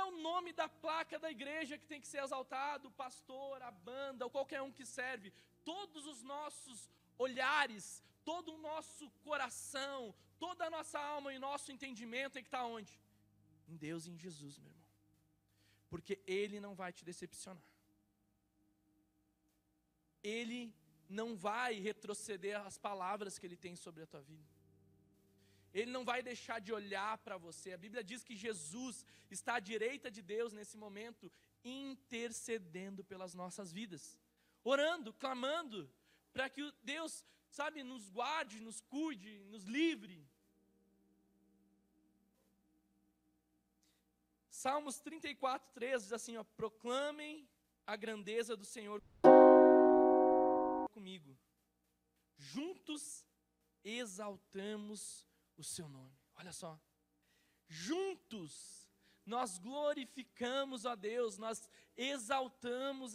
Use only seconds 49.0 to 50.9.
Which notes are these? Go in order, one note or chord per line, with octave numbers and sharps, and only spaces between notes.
C4 D#4 F#4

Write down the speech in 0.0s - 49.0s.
o nome da placa da igreja que tem que ser exaltado, o pastor, a banda ou qualquer um que serve. Todos os nossos olhares, todo o nosso coração, toda a nossa alma e nosso entendimento tem que estar onde? Em Deus e em Jesus, meu irmão porque Ele não vai te decepcionar. Ele não vai retroceder as palavras que Ele tem sobre a tua vida. Ele não vai deixar de olhar para você. A Bíblia diz que Jesus está à direita de Deus nesse momento, intercedendo pelas nossas vidas, orando, clamando, para que Deus, sabe, nos guarde, nos cuide, nos livre Salmos 34, 13 diz assim: ó, proclamem a grandeza do Senhor